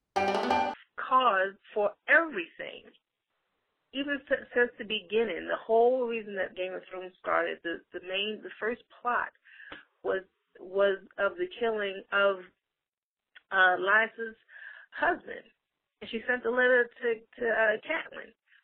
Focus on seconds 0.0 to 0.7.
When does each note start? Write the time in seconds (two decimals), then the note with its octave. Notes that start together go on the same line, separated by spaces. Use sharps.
0.16 G3 G5
0.28 G3
0.35 A3
0.43 B3
0.50 D4 G5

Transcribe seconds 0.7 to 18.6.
cause for everything. Even since, since the beginning, the whole reason that Game of Thrones started, the the main, the first plot was was of the killing of uh, Liza's husband, and she sent the letter to to uh, Catelyn.